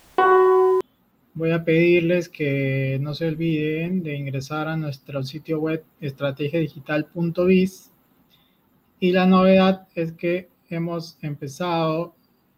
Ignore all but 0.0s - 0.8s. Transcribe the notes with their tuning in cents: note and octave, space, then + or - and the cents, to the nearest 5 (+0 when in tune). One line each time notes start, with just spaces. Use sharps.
F#4 +15 B5 +35